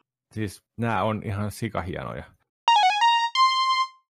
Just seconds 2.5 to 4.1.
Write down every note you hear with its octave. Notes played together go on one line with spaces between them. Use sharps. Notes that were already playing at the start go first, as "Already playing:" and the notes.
A#5
G#5
F#5
G#5
A#5
C6